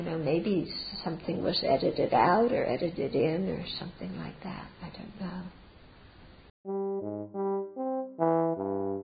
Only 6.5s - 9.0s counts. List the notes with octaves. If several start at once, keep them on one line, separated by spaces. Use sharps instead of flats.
G3
G#2
G3
C4
E3
G2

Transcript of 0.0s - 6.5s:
know, maybe something was edited out or edited in or something like that. I don't know.